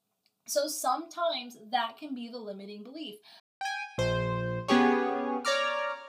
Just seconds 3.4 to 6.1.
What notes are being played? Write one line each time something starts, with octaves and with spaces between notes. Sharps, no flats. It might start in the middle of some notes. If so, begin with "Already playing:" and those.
G5 G#5
A#1 C5
B3 C#4 G4 G#4 C#5
C#5 D5 A#5 D6 F6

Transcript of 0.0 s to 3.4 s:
So sometimes that can be the limiting belief.